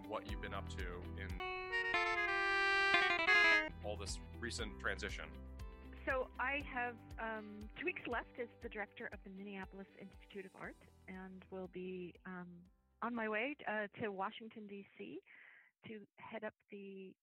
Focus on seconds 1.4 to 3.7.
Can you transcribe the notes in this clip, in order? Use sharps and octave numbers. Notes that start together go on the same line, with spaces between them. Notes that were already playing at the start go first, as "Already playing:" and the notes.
Already playing: F#4
A#4
A#4
F4 A4
A4
G#4
G4
F4
F#4
F4
E4
F#4 G#4
F4
E4
D#4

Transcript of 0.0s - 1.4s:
what you've been up to in